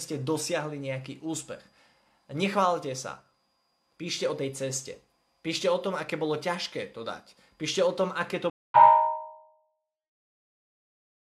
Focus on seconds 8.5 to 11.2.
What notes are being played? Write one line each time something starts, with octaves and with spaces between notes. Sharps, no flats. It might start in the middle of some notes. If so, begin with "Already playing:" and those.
D#5 G#5 A#5 B5